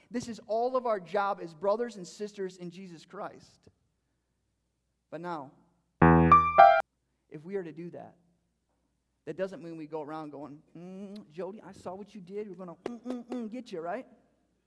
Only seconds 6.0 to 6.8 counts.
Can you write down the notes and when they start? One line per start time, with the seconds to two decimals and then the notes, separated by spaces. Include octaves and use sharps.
6.02 E2
6.32 D6
6.58 E5 F5 G5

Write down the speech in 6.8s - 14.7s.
if we are to do that, that doesn't mean we go around going, mm, Jody, I saw what you did. We're going to mm, mm, mm, get you, right?